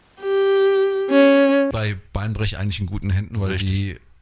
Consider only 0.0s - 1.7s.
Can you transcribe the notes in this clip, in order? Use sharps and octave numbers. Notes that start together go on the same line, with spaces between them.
G4
C#4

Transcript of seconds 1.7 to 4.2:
bei Beinbrech eigentlich in guten Händen, weil Richtig. die